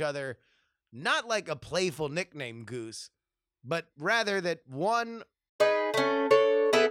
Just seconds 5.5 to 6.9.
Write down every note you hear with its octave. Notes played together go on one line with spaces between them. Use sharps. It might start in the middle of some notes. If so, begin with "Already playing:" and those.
D#4 G#4 B4
A3 C#4
D4 A4 C#5
B3 E4 G#4 A4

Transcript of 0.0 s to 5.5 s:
other not like a playful nickname goose but rather that one